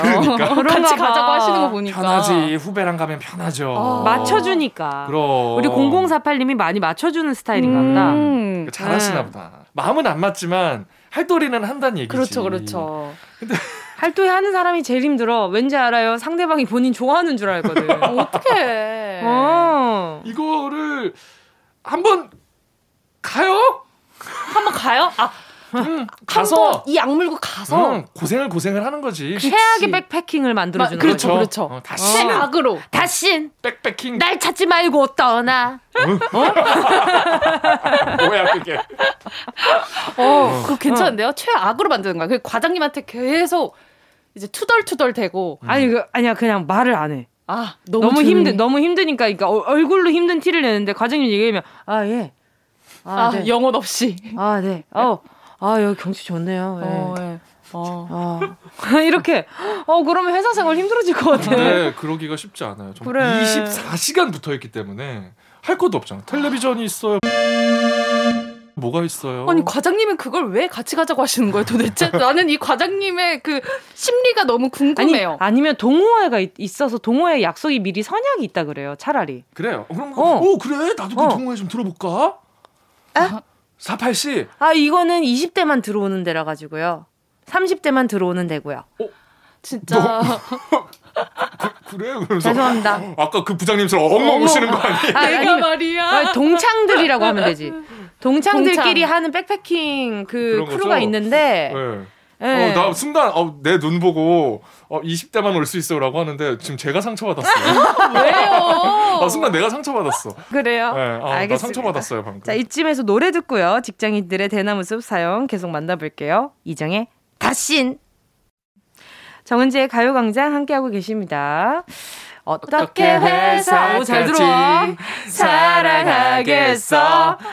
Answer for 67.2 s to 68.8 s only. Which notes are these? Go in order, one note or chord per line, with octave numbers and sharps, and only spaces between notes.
A#3 D5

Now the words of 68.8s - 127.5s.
뭐가 있어요? 아니 과장님은 그걸 왜 같이 가자고 하시는 거예요 도대체? 나는 이 과장님의 그 심리가 너무 아니 궁금해요. 아니 면 동호회가 있, 있어서 동호회 약속이 미리 선약이 있다 그래요. 차라리. 그래요. 그럼 어. 오 그래 나도 그 어. 동호회 좀 들어볼까? 아? 48시 아 이거는 20대만 들어오는 데라 가지고요. 30대만 들어오는 데고요. 진짜 그 래 그러면서 죄송합니다. 아까 그 부장님처럼 엉엉 오시는 거 아니에요? 아, 내가 말이야. 아, 동창들이라고 하면 되지. 동창들끼리 동창. 하는 백패킹 그 크루가 거죠? 있는데 네. 예. 어, 나 순간 어, 내 눈 보고 어, 20대만 올 수 있어라고 하는데 지금 제가 상처받았어요. 왜요? 아, 순간 내가 상처받았어. 그래요. 네, 아, 나 알겠습니다. 상처받았어요 방금. 자 이쯤에서 노래 듣고요. 직장인들의 대나무 숲 사연 계속 만나볼게요. 이정의 다신. 정은지의 가요광장 함께하고 계십니다. 어떻게 회사 오잘 들어와 사랑하겠어